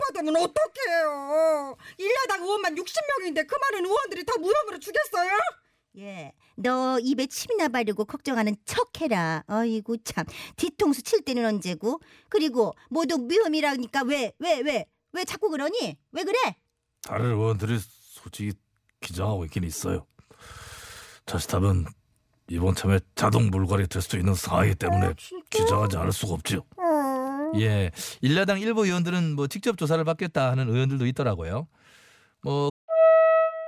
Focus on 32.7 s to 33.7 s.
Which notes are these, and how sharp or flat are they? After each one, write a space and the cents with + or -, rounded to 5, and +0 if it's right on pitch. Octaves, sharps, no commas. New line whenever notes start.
E5 -35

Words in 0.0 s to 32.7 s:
받으면 어떡해요. 1야당 의원만 60명인데 그 많은 의원들이 다 무덤으로 주겠어요? 예. 너 입에 침이나 바르고 걱정하는 척 해라. 어이구, 참. 뒤통수 칠 때는 언제고? 그리고 모두 위험이라니까 왜, 왜, 왜? 왜 자꾸 그러니? 왜 그래? 다른 의원들이 솔직히 기장하고 있긴 있어요. 자칫하면 이번 참에 자동 물갈이 될 수도 있는 상황이기 때문에 기장하지 않을 수가 없죠. 어. 예. 일야당 일부 의원들은 뭐 직접 조사를 받겠다 하는 의원들도 있더라고요. 뭐